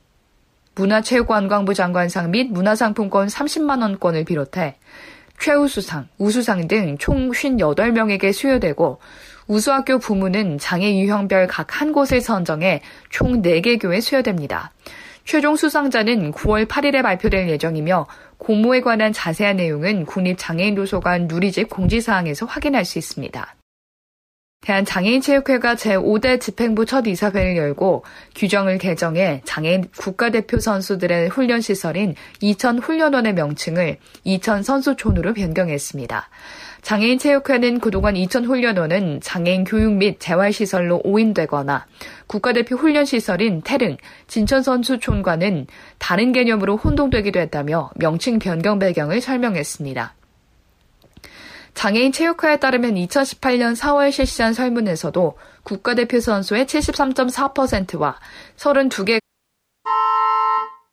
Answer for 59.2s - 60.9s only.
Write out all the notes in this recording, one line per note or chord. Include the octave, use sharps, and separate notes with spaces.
A4 A#5 C6